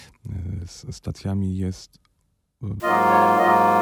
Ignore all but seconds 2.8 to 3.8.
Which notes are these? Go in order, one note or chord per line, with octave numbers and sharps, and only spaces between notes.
G#2 F#3 A#3 F4 D#5
C#5
G#2 F#3 A#3 F4 D#5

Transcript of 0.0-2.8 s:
z stacjami jest